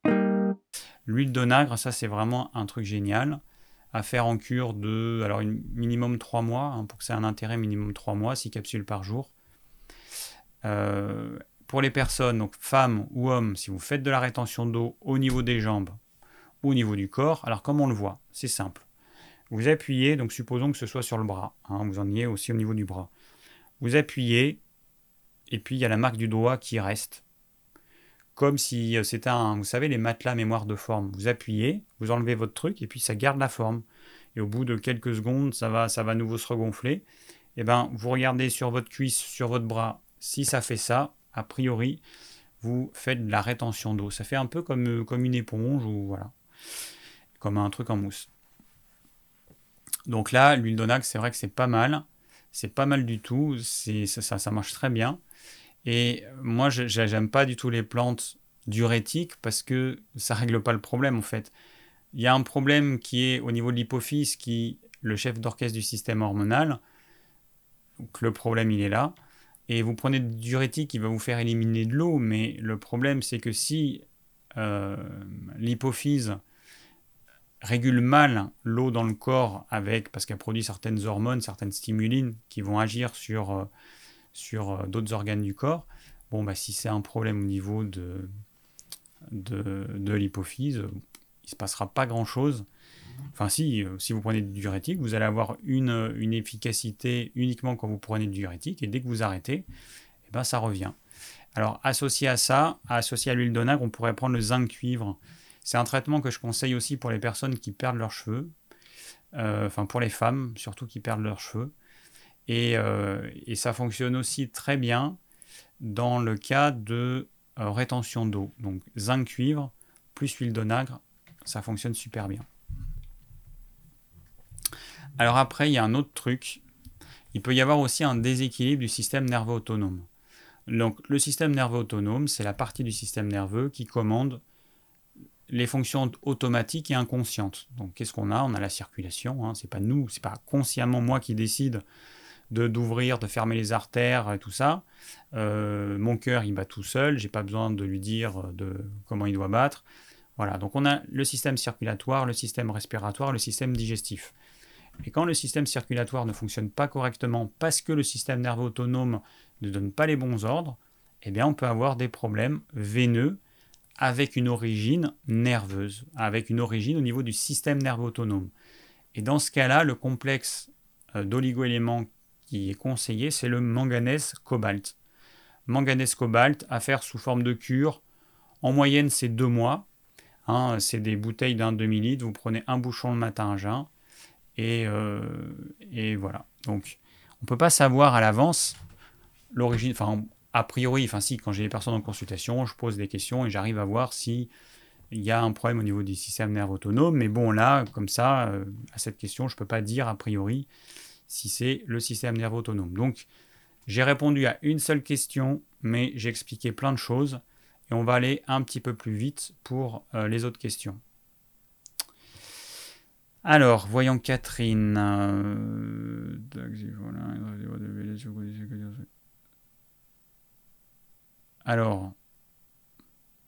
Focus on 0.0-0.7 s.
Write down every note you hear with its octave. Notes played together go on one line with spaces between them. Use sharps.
G3 A#3 D#4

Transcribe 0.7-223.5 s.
L'huile d'onagre, ça c'est vraiment un truc génial à faire en cure de alors minimum 3 mois, hein, pour que ça ait un intérêt minimum 3 mois, 6 capsules par jour. Euh, pour les personnes, donc femmes ou hommes, si vous faites de la rétention d'eau au niveau des jambes ou au niveau du corps, alors comme on le voit, c'est simple. Vous appuyez, donc supposons que ce soit sur le bras, hein, vous en ayez aussi au niveau du bras. Vous appuyez, et puis il y a la marque du doigt qui reste. Comme si euh, c'était un, vous savez, les matelas mémoire de forme. Vous appuyez, vous enlevez votre truc, et puis ça garde la forme. Et au bout de quelques secondes, ça va, ça va à nouveau se regonfler. Et eh ben, vous regardez sur votre cuisse, sur votre bras, si ça fait ça, a priori, vous faites de la rétention d'eau. Ça fait un peu comme, euh, comme une éponge ou voilà, comme un truc en mousse. Donc là, l'huile d'onac, c'est vrai que c'est pas mal. C'est pas mal du tout. C'est, ça, ça, marche très bien. Et moi, j'aime pas du tout les plantes diurétiques parce que ça règle pas le problème en fait. Il y a un problème qui est au niveau de l'hypophyse, qui le chef d'orchestre du système hormonal. Donc le problème, il est là. Et vous prenez du diurétique qui va vous faire éliminer de l'eau, mais le problème, c'est que si euh, l'hypophyse régule mal l'eau dans le corps avec parce qu'elle produit certaines hormones, certaines stimulines qui vont agir sur, euh, sur euh, d'autres organes du corps. Bon, bah, si c'est un problème au niveau de, de, de l'hypophyse, il ne se passera pas grand-chose. Enfin, si, euh, si vous prenez du diurétique, vous allez avoir une, une, efficacité uniquement quand vous prenez du diurétique, et dès que vous arrêtez, eh ben, ça revient. Alors, associé à ça, associé à l'huile d'onagre, on pourrait prendre le zinc cuivre. C'est un traitement que je conseille aussi pour les personnes qui perdent leurs cheveux, euh, enfin pour les femmes surtout qui perdent leurs cheveux. Et, euh, ça fonctionne aussi très bien dans le cas de euh, rétention d'eau. Donc zinc cuivre plus huile d'onagre, ça fonctionne super bien. Alors après, il y a un autre truc. Il peut y avoir aussi un déséquilibre du système nerveux autonome. Donc le système nerveux autonome, c'est la partie du système nerveux qui commande les fonctions automatiques et inconscientes. Donc qu'est-ce qu'on a? On a la circulation, hein, c'est pas nous, c'est pas consciemment moi qui décide de d'ouvrir, de fermer les artères et tout ça. Euh, mon cœur il bat tout seul, j'ai pas besoin de lui dire comment il doit battre. Voilà, donc on a le système circulatoire, le système respiratoire, le système digestif. Et quand le système circulatoire ne fonctionne pas correctement parce que le système nerveux autonome ne donne pas les bons ordres, eh bien on peut avoir des problèmes veineux avec une origine nerveuse, avec une origine au niveau du système nerveux autonome. Et dans ce cas-là, le complexe euh, d'oligo-éléments qui est conseillé, c'est le manganèse-cobalt. Manganèse-cobalt à faire sous forme de cure. En moyenne, c'est deux mois. Hein, c'est des bouteilles d'un demi-litre. Vous prenez un bouchon le matin à jeun. Et, euh, et voilà. Donc, on ne peut pas savoir à l'avance l'origine. Enfin, a priori, enfin si, quand j'ai des personnes en consultation, je pose des questions et j'arrive à voir si il y a un problème au niveau du système nerveux autonome. Mais bon, là, comme ça, euh, à cette question, je ne peux pas dire a priori si c'est le système nerveux autonome. Donc, j'ai répondu à une seule question, mais j'ai expliqué plein de choses. Et on va aller un petit peu plus vite pour euh, les autres questions. Alors, voyons Catherine. Alors,